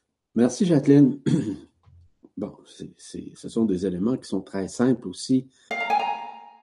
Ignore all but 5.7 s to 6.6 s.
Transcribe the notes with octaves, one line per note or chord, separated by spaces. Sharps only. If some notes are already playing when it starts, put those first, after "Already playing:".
F5
A#5
G#5
A#5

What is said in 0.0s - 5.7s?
Merci Jacqueline. Bon, ce sont des éléments qui sont très simples aussi